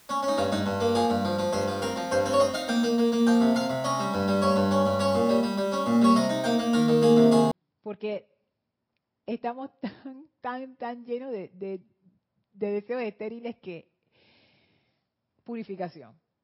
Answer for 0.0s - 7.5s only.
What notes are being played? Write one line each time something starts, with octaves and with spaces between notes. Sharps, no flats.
C#4
C#4
D#4
G2 F4
G2 D#4
G2
A#3
F3 G#4
G2
F3
F3
G2 C5
F3
C4 A#4
F3
G2 C5
C4 C5
C#5
C4 D#5
D#4 F5
A#3 G5
A#3
A#3
A#3
F3 G5
C3
C3 F5
C3
C#4 D#5
G3
G2
G3
G2 C#5
G2
C#4
G2
C#4 C#5
A#2
G3
G3
G3
C#4
A#2
G3 C#5
C3 D#5
D#4
A#3 G5
A#3
D#3 A#4
D#3
A#3 G#4
C3
D#3 G#4